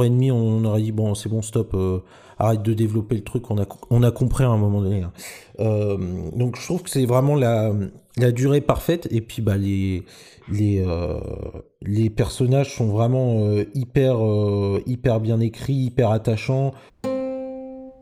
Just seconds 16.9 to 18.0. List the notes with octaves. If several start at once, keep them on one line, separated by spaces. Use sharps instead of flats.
C4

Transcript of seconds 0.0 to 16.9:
et demie, on aurait dit bon, c'est bon, stop, arrête de développer le truc, on a, on a compris à un moment donné. hein. Donc je trouve que c'est vraiment la, la durée parfaite, et puis bah les les les personnages sont vraiment hyper hyper bien écrits, hyper attachants.